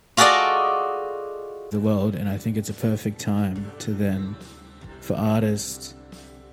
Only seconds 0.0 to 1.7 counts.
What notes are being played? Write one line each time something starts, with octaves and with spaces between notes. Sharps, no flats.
F4 F#4 G#4 A4 D5 D#5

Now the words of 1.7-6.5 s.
the world. And I think it's a perfect time to then, for artists,